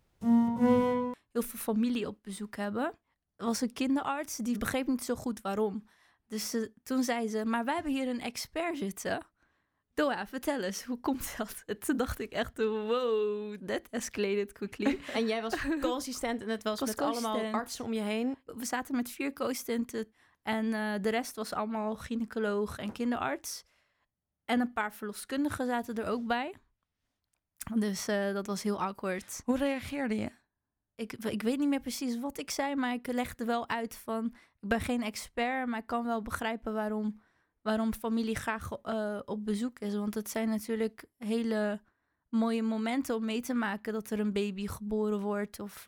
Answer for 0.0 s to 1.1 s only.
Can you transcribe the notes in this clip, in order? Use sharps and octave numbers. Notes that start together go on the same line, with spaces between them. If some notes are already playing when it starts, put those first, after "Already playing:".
A#3
B3